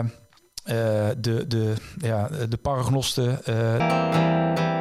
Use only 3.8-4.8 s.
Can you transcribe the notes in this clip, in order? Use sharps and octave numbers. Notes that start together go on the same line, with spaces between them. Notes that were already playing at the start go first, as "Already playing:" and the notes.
Already playing: E2 E3 G3 A#3
C4
E2 E3 G3
E3 G3